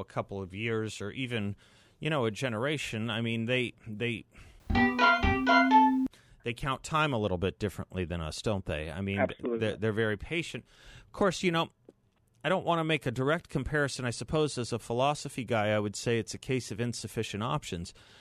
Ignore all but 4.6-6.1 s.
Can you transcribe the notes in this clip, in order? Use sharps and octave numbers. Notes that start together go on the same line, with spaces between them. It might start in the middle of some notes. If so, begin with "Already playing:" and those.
C4
B3 G4
B4 F5 C6
C4 G4
B4 F5 C6
A4